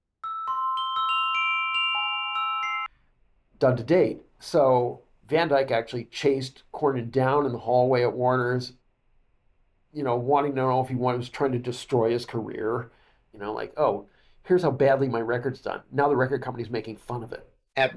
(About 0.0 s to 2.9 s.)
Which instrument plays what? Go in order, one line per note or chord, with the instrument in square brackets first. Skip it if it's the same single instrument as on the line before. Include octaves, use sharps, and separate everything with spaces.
[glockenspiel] E6
C6
G7
E6
F7
D7
F7
G#5
E6
C7